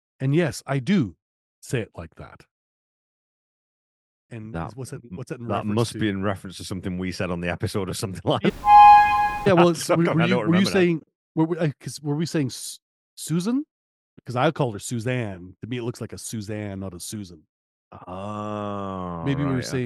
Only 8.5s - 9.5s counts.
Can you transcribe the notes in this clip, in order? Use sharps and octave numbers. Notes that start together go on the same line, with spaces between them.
G#5 C6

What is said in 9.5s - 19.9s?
that. Yeah, well, So were, God, were you, were you saying? Were, we- 'cause were we saying Su- Susan? Because I called her Suzanne. To me, it looks like a Suzanne, not a Susan. Oh, maybe we were right, okay.